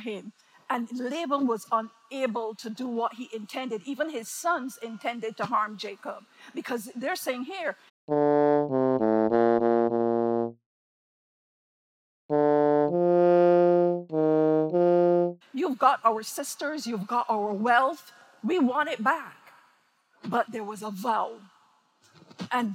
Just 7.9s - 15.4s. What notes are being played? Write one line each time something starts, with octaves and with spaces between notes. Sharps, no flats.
D3
C3
A2
A#2
A#2
A#2
D3
F3
D#3
F3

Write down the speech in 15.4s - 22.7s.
you've got our sisters, you've got our wealth, we want it back. But there was a vow, and